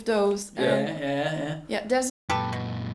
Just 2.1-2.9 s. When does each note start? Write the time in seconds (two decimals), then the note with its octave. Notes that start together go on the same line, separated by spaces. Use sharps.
2.30 F#2 A#2 G4 A4 B4
2.53 B2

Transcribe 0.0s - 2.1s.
dose. Yeah, And yeah, yeah. yeah, there's